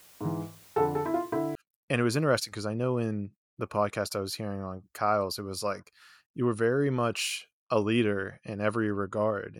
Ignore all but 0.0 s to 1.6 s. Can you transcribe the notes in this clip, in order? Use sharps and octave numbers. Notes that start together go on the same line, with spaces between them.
G#2 E3
F2 D3 A4
A4
E4
F4
D3 E4